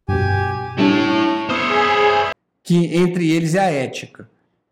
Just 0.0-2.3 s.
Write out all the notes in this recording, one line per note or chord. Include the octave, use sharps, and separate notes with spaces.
G2 B2 G4 G#5
G3 A3 D4 E4 C#5 A5
B3 C5 C#5 E5 B5 D#6 F6
G#4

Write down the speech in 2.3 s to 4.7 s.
que entre eles é a ética.